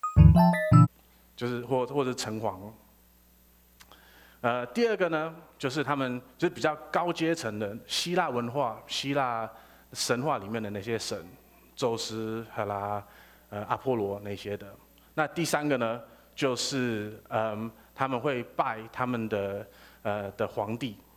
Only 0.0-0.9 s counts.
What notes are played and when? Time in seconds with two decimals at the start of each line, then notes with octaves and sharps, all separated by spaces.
0.03 D#6
0.17 D2 G2 D3 E3
0.35 F3 E5 G5 A5
0.53 D#5 A6 B6
0.72 A#2 C#3 E3 D4 E6